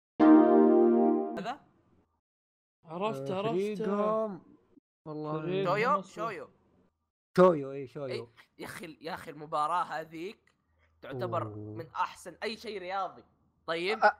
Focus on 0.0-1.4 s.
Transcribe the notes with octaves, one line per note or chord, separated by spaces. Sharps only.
A#3 D#4 F4 G4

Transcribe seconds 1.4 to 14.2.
هذا؟ عرفت آه، عرفت فريقهم والله شويو. شويو شويو اي شويو إيه. يا أخي يا أخي المباراة هذيك تعتبر أوه. من أحسن أي شيء رياضي طيب